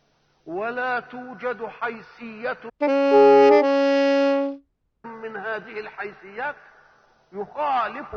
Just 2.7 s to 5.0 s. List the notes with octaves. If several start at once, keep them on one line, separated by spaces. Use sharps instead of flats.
D4
C#4
G#4
D4
C#4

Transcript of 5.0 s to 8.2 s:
من هذه الحيثيات يخالف